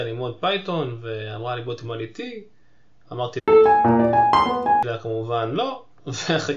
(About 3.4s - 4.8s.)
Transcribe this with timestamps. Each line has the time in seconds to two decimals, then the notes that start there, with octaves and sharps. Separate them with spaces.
3.48 A4
3.66 G#5
3.84 A#2
3.99 D5
4.13 G#5
4.33 C6
4.45 B3
4.66 G#5